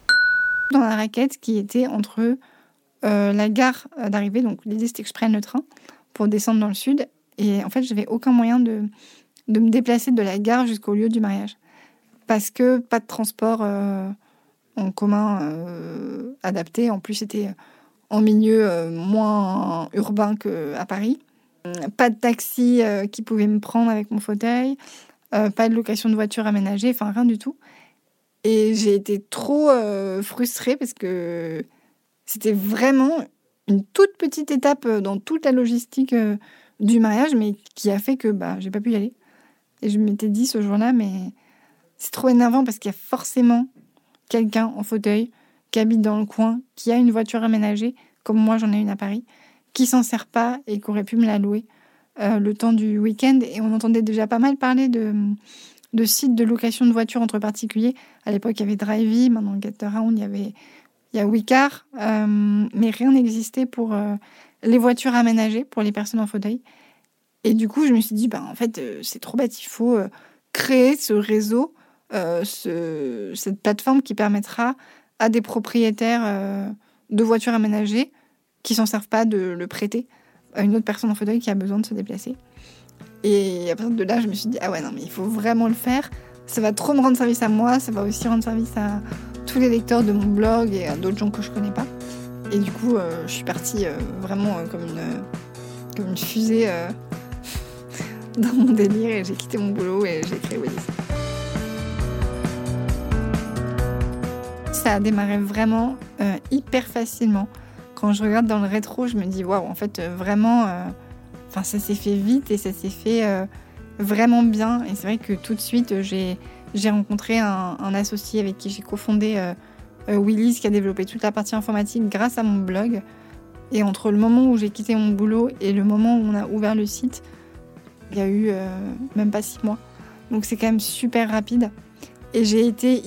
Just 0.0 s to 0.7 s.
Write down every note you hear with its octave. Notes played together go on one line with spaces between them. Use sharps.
F#6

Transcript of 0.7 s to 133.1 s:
dans la raquette qui était entre la gare d'arrivée. Donc, l'idée, c'était que je prenne le train pour descendre dans le sud. Et en fait, je n'avais aucun moyen de, de me déplacer de la gare jusqu'au lieu du mariage parce que pas de transport euh, en commun euh, adapté. En plus, c'était en milieu euh, moins urbain qu'à Paris. Pas de taxi qui pouvait me prendre avec mon fauteuil. pas de location de voiture aménagée. Enfin, rien du tout. Et j'ai été trop frustrée parce que c'était vraiment une toute petite étape dans toute la logistique du mariage, mais qui a fait que bah, j'ai pas pu y aller. Et je m'étais dit ce jour-là, mais c'est trop énervant parce qu'il y a forcément quelqu'un en fauteuil qui habite dans le coin, qui a une voiture aménagée, comme moi j'en ai une à Paris, qui s'en sert pas et qui aurait pu me la louer euh, le temps du week-end. Et on entendait déjà pas mal parler de, de sites de location de voitures entre particuliers. À l'époque, il y avait Drivey, maintenant Getaround, il y avait il y a Wicar, euh, mais rien n'existait pour euh, les voitures aménagées, pour les personnes en fauteuil. Et du coup, je me suis dit, bah, en fait, c'est trop bête, il faut créer ce réseau, ce, cette plateforme qui permettra à des propriétaires de voitures aménagées qui s'en servent pas de le prêter à une autre personne en fauteuil qui a besoin de se déplacer. Et à partir de là, je me suis dit, ah ouais, non, mais il faut vraiment le faire. Ça va trop me rendre service à moi, ça va aussi rendre service à tous les lecteurs de mon blog et à d'autres gens que je connais pas. Et du coup, euh, je suis partie euh, vraiment euh, comme, une, comme une fusée dans mon délire et j'ai quitté mon boulot et j'ai créé Willis. Ça a démarré vraiment hyper facilement quand je regarde dans le rétro, je me dis waouh, en fait, euh, vraiment, euh, ça s'est fait vite et ça s'est fait euh, vraiment bien. Et c'est vrai que tout de suite, j'ai rencontré un, associé avec qui j'ai cofondé Willis, qui a développé toute la partie informatique grâce à mon blog. Et entre le moment où j'ai quitté mon boulot et le moment où on a ouvert le site, il y a eu même pas six mois. Donc c'est quand même super rapide. Et j'ai été